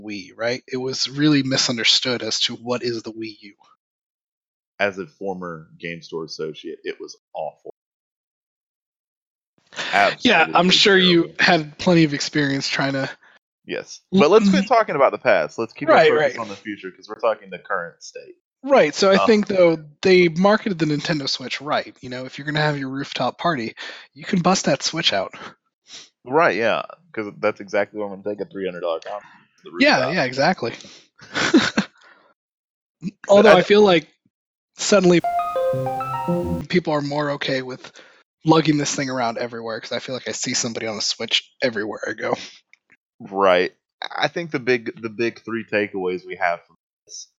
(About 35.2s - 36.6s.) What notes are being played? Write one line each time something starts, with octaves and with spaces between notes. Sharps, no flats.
F5
D#6
C5
C3
G5
E6
A#5
F3
E2